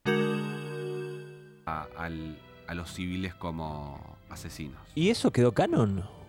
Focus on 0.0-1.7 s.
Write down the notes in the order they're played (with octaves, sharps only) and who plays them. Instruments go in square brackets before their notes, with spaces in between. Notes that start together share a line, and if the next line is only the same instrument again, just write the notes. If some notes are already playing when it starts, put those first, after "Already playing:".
[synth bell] D3 G#3 F#4 A#4 G6 E7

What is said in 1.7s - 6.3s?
a- al- a los civiles como asesinos. ¿Y eso quedó canon?